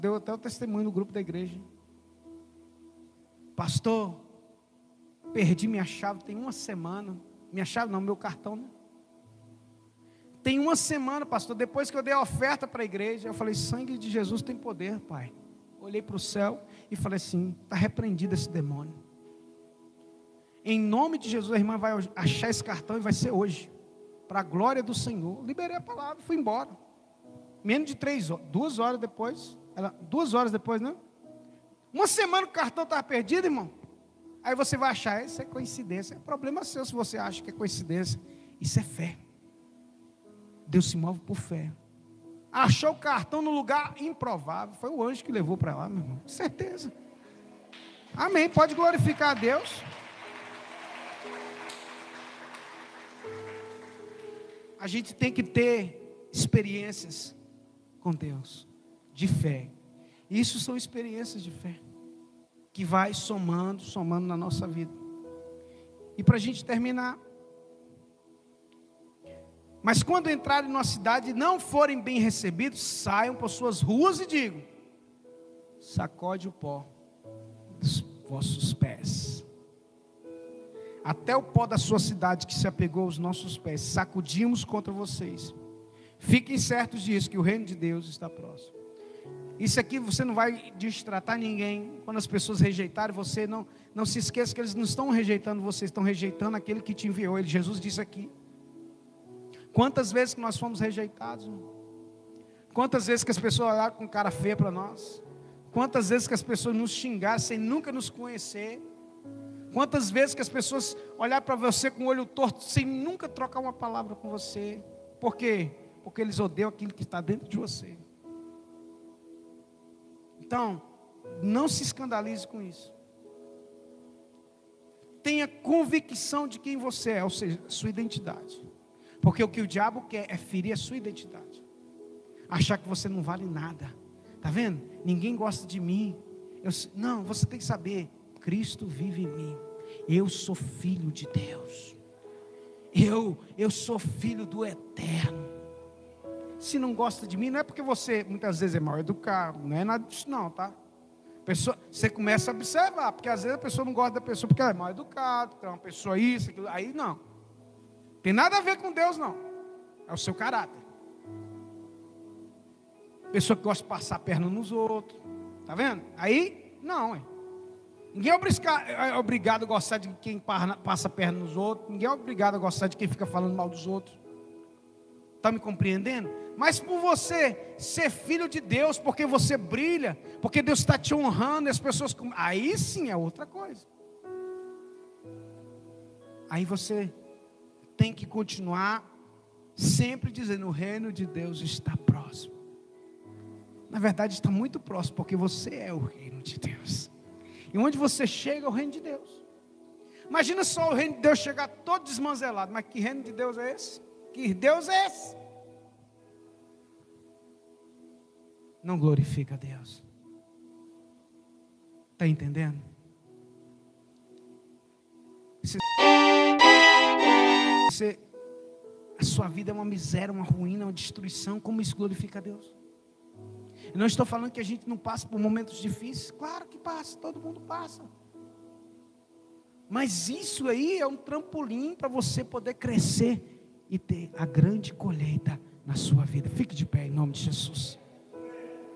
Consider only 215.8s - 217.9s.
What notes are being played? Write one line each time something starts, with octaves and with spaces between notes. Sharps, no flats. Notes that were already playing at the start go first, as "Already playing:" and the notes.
Already playing: A#5
D4 G4
C4 E4 G#4 B5
B3 D4 G4 A#5
A#5